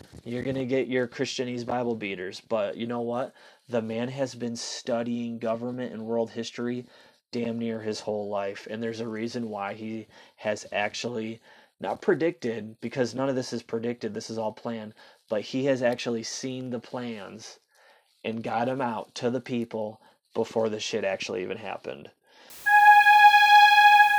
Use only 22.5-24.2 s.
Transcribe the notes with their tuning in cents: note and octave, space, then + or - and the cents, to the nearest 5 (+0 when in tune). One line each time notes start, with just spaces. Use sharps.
G#5 +0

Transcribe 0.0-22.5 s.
You're going to get your Christianese Bible beaters. But you know what? The man has been studying government and world history damn near his whole life. And there's a reason why he has actually not predicted because none of this is predicted this is all planned but he has actually seen the plans and got them out to the people before the shit actually even happened.